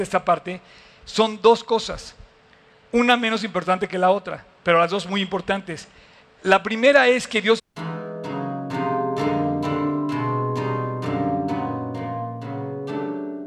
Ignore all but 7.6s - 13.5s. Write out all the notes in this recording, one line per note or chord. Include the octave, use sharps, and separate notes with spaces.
E3 G#3 B3 D#4 G#4
C#3 F#3 A#3 D#4 G#4
C3 F3 G#3 C4 D#4
F2 D3 G3 A#3 D#4
D3 G3 C4 E4
B2 G#3 C4
B2 G3 C4 D#4
F#2 D3 G3 A#3
A#2 F#3 B3 D#4 F#4
A#2 F3 A#3
C#3 F#3 B3
F#3 A3 D4 G4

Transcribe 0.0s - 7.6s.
de esta parte, son dos cosas. Una menos importante que la otra, pero las dos muy importantes. La primera es que Dios